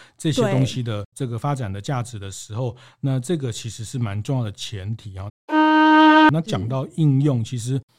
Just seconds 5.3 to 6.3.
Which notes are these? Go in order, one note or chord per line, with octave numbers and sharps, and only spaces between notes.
D#4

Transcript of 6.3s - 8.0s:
那讲到应用，其实